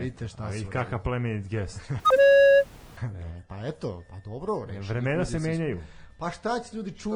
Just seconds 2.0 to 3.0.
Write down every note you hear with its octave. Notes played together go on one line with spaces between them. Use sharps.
D#6
C5
C#5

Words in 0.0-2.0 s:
vidite šta A su kakav plemenit gest.